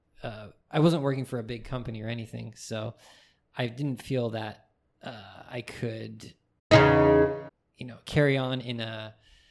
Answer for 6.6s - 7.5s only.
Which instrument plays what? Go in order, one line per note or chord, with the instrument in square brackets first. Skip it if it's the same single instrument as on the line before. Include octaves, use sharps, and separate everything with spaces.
[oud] E2 C#3 D#4